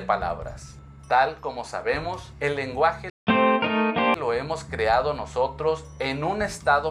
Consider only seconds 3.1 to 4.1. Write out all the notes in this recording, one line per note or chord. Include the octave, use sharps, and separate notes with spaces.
A3 C4 G4 C5
A3 D#4 A#4
A#3 D4 G4 C5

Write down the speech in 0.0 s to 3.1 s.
palabras. Tal como sabemos, el lenguaje